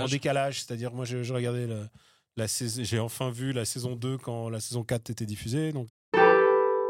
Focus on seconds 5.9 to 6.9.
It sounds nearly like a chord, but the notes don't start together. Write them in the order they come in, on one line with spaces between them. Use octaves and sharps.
A4 G4 B4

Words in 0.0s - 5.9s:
en décalage, c'est-à-dire moi je, je regardais la, la saison, j'ai enfin vu la saison 2 quand la saison 4 était diffusée, donc